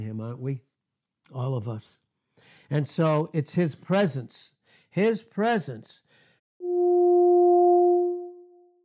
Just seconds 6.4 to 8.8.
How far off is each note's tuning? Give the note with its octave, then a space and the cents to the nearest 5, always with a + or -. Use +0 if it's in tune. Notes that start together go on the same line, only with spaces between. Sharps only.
F4 +20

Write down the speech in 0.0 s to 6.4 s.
him, aren't we? All of us. And so it's his presence, his presence